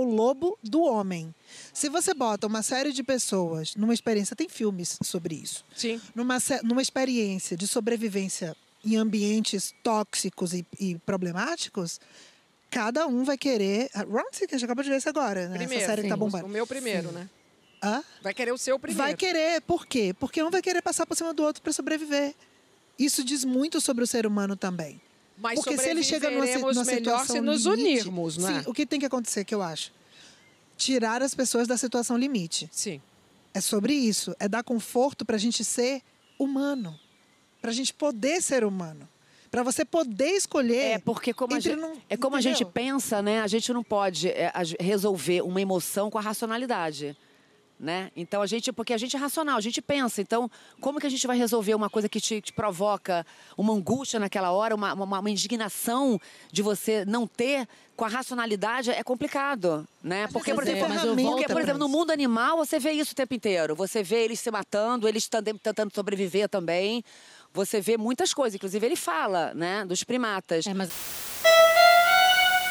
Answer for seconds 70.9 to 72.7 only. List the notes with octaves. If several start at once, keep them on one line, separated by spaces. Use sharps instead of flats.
E5
F5
F#5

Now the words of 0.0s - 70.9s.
o lobo do homem. Se você bota uma série de pessoas numa experiência, tem filmes sobre isso Sim. numa, numa experiência de sobrevivência em ambientes tóxicos e, e problemáticos, cada um vai querer. A Ron que acabou de ver isso agora, né? Primeiro. Essa série que tá sim. bombando. O meu primeiro, né? Hã? Vai querer o seu primeiro. Vai querer. Por quê? Porque um vai querer passar por cima do outro para sobreviver. Isso diz muito sobre o ser humano também. Mas Porque se ele chega numa, numa situação se nos limite, unirmos, não é? Sim, o que tem que acontecer, que eu acho? Tirar as pessoas da situação limite. Sim. É sobre isso. É dar conforto para a gente ser humano. Para a gente poder ser humano. Para você poder escolher. É, porque como a gente, num- é como a entendeu? gente pensa, né? A gente não pode é, a- resolver uma emoção com a racionalidade. Né? Então a gente, porque a gente é racional, a gente pensa. Então, como que a gente vai resolver uma coisa que te, te provoca uma angústia naquela hora, uma, uma, uma indignação de você não ter com a racionalidade é complicado, né? Porque, por exemplo, ferramenta porque, por exemplo, no mundo animal você vê isso o tempo inteiro. Você vê eles se matando, eles tentando sobreviver também. Você vê muitas coisas, inclusive ele fala, né, dos primatas. É, mas